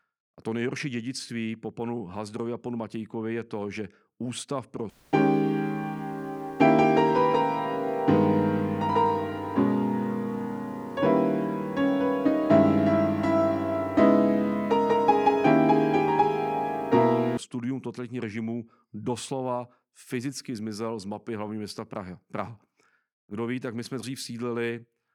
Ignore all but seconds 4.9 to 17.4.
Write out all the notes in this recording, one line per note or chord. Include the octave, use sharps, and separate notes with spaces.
D#3 G#3 C#4 G4 G5
D#3 A#3 C#4 E4 G4 G5
G4 G5
A#4 A#5
B4 B5
A#4 A#5
G2 D#3 G#3 B3
A#5
B5
A#4 A#5
B2 G#3 C#4
C#5
D#3 G3 A#3 C#4 E4 B4
C#4 C#5
B4
D#4 D#5
G2 D#3 G#3 C#4 E4 E5
E4 E5
E4 E5
C#3 G#3 B3 D#4 E4 D#5
A#4 A#5
A#4 A#5
G#4 G#5
G#4 G#5
D#3 A#3 C#4 E4 G4 G5
G#4 G#5
G4 G5
A#5
G#4 G#5
B2 A#3 E4 A#4 A#5